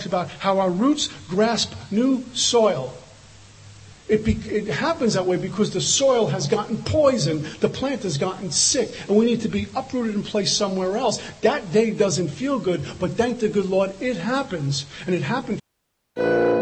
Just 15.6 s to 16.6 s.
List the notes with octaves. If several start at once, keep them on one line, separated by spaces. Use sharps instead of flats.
A#1 B4